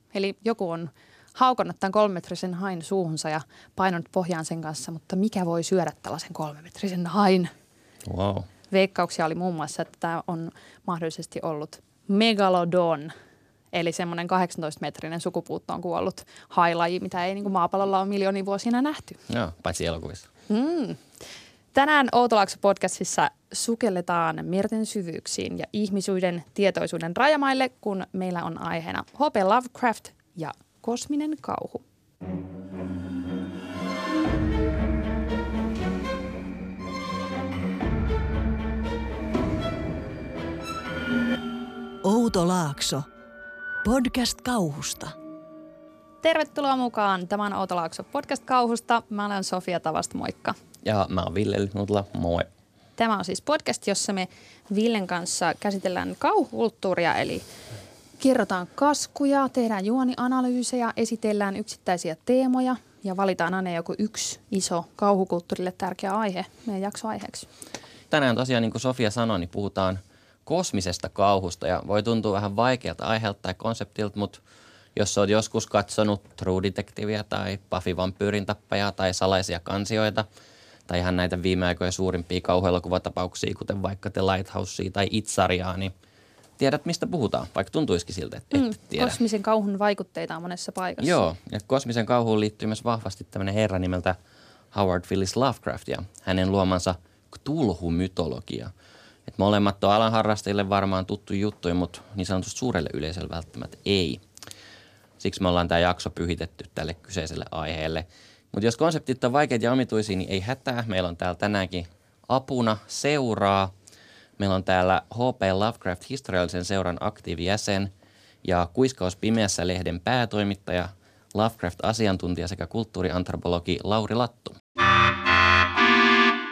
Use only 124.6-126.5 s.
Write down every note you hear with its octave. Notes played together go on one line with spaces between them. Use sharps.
F2 A#2 G3 F4 D6
F2 G#3 F4 E5 A5
A#3 B3 D4 E4 F4 G4